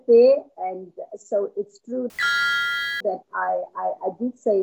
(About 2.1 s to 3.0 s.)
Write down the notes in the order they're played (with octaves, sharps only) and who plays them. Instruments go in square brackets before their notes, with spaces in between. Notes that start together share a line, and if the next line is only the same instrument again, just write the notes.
[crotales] F6 G#6 A6 B6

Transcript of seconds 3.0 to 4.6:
that I, I, I, did say